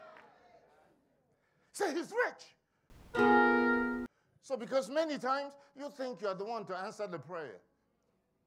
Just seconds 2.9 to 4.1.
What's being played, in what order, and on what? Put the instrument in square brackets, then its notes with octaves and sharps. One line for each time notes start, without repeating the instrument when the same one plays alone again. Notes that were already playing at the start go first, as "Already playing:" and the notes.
[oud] B3 F4 G#4 [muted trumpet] A#4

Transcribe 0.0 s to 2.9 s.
Say he's rich.